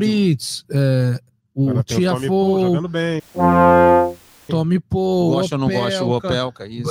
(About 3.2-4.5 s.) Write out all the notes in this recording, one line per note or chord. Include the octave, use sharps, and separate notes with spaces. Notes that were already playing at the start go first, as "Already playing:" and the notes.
F2 F3